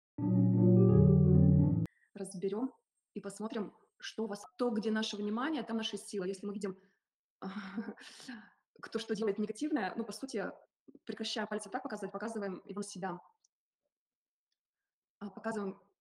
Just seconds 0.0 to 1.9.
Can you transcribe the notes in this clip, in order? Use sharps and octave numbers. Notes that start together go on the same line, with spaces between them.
A#2 F#3 D4
C#4
A#2 F#3 D4
G4
F2 D3 F#3 G#4
G4
F2 D3 F#3 F#4
C4
C#4
C#4
A2 E3 D4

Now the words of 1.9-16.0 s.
разберем и посмотрим, что у вас, то, где наше внимание, там наша сила. Если мы видим кто что делает негативное, ну, по сути, прекращая пальцем так показывать, показываем его на себя. А, показываем